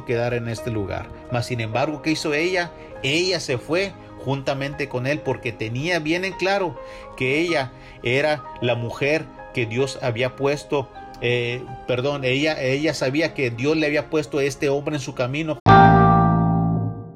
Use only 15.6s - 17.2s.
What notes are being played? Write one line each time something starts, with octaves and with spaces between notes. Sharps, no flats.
A1 A#3 G4 A#4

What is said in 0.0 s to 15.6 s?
quedar en este lugar. Mas sin embargo, ¿qué hizo ella? Ella se fue juntamente con él porque tenía bien en claro que ella era la mujer que Dios había puesto eh, perdón, ella, ella sabía que Dios le había puesto a este hombre en su camino